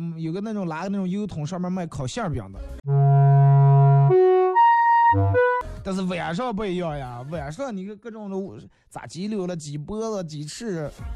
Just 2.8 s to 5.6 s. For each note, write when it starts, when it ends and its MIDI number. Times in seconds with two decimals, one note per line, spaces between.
2.86 4.07 49
4.10 4.49 66
4.56 5.11 82
5.13 5.31 43
5.34 5.59 71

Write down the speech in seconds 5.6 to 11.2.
但是晚上不一样呀，晚上你看各种的炸鸡柳了、鸡脖子、鸡翅、